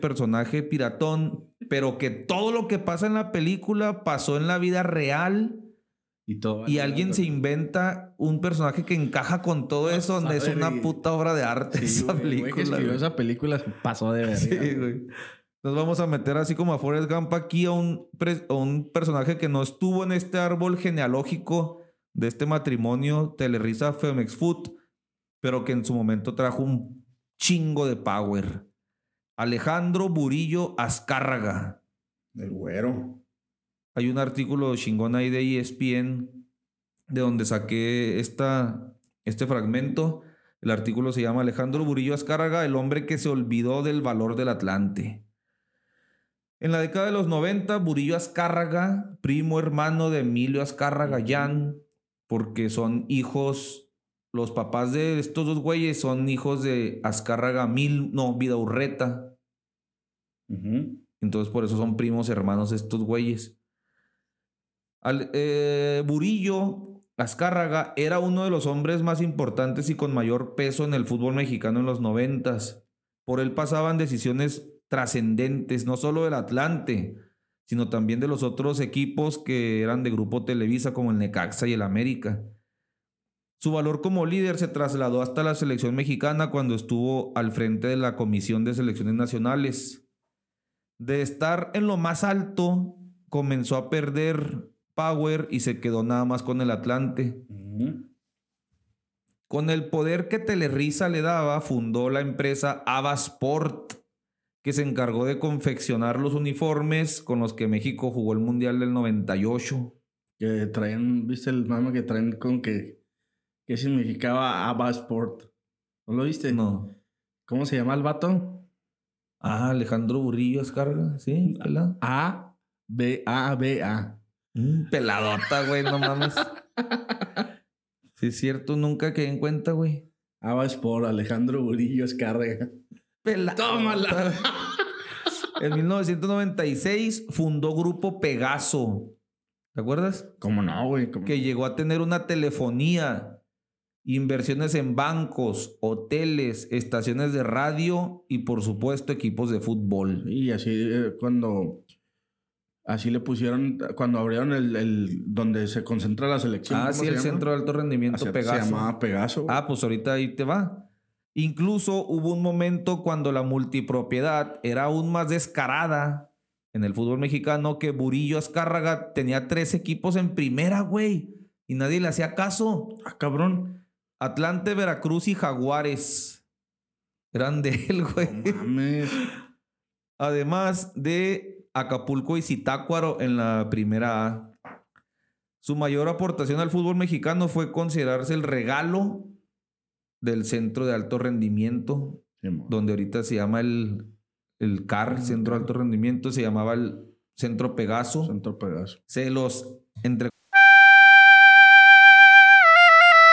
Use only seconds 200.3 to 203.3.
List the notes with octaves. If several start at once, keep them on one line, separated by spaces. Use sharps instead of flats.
G5
E5
F5
E5
F5
E5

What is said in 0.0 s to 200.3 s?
personaje piratón pero que todo lo que pasa en la película pasó en la vida real Y todo. y alguien se inventa un personaje que encaja con todo eso, donde es una y- puta obra de arte Sí, esa güey, el güey que película. escribió esa película se pasó de verga. Sí, güey. Nos vamos a meter así como a Forrest Gump aquí a un, pres- a un personaje que no estuvo en este árbol genealógico de este matrimonio Telerisa Femex Food, pero que en su momento trajo un chingo de power. Alejandro Burillo Azcárraga. El güero. Hay un artículo chingón ahí de ESPN de donde saqué esta, este fragmento. El artículo se llama Alejandro Burillo Azcárraga, el hombre que se olvidó del valor del Atlante. En la década de los 90, Burillo Azcárraga, primo hermano de Emilio Azcárraga Jan, porque son hijos, los papás de estos dos güeyes son hijos de Azcárraga Mil, no, Vidaurreta. Entonces por eso son primos hermanos estos güeyes. Al- eh, Burillo Azcárraga era uno de los hombres más importantes y con mayor peso en el fútbol mexicano en los noventas. Por él pasaban decisiones trascendentes, no solo del Atlante, sino también de los otros equipos que eran de Grupo Televisa como el Necaxa y el América. Su valor como líder se trasladó hasta la selección mexicana cuando estuvo al frente de la Comisión de Selecciones Nacionales. De estar en lo más alto, comenzó a perder power y se quedó nada más con el Atlante. Con el poder que Telerisa le daba, fundó la empresa Avasport, que se encargó de confeccionar los uniformes con los que México jugó el Mundial del 98. Que traían, ¿viste el mame que traen con que, que significaba ABBA Sport? ¿No lo viste? No. ¿Cómo se llama el vato? Ah, Alejandro Burrillo Escarga, sí. A B A B A. Mm, peladota, güey, no mames. Sí, es cierto, nunca quedé en cuenta, güey. ABBA Sport, Alejandro Burillo Escárrega. Pelada. Tómala. En 1996 fundó Grupo Pegaso. ¿Te acuerdas? ¿Cómo no, güey? ¿Cómo? Que llegó a tener una telefonía, inversiones en bancos, hoteles, estaciones de radio y por supuesto equipos de fútbol. Y así eh, cuando... Así le pusieron, cuando abrieron el, el- donde se concentra la selección. Ah, ¿cómo sí, se el llama? Centro de Alto Rendimiento Así Se Pegaso. llamaba Pegaso. Ah, pues ahorita ahí te va. Incluso hubo un momento cuando la multipropiedad era aún más descarada en el fútbol mexicano que Burillo Azcárraga tenía tres equipos en primera, güey. Y nadie le hacía caso. Ah, cabrón. Atlante, Veracruz y Jaguares. Eran de él, güey. Mames. Además de Acapulco y Zitácuaro en la primera A. Su mayor aportación al fútbol mexicano fue considerarse el regalo del centro de alto rendimiento, donde ahorita se llama el, el CAR, Centro de Alto Rendimiento, se llamaba el Centro Pegaso. Centro Pegaso. Se los, entre